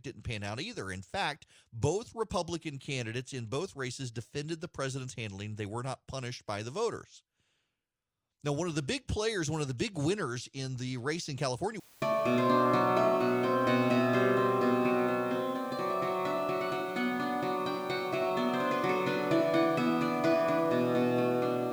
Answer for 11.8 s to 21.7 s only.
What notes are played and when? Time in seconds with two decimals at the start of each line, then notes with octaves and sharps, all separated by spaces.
12.02 A3 D5
12.25 B2
12.38 C5
12.49 D4
12.73 F#3
12.96 A3 E5
13.20 B2 F#5
13.43 C4 G5
13.67 B2 F#5
13.90 B2 E5
14.13 G3 C5
14.37 C4
14.61 B2
14.85 F#3
15.08 F#3
15.31 C4
15.55 C4 D5
15.72 D5
15.79 F#3
15.90 E5
16.02 F#3
16.07 E5
16.25 D4 E5
16.49 F#3
16.61 F#5
16.72 F#3
16.96 B3 F#5
17.20 D4
17.43 F#3
17.66 D4 G5
17.90 F#3 F#5
18.12 F#3 E5
18.37 B3 D5
18.53 C5
18.60 D4
18.71 B4
18.84 F#3
18.89 A4
19.06 D4 B4
19.31 E3 D5
19.54 E3 F#5
19.77 B3 E5
20.01 D4 D5
20.24 E3 B4
20.48 D4
20.71 B2
20.95 B2
21.18 A3
21.42 D4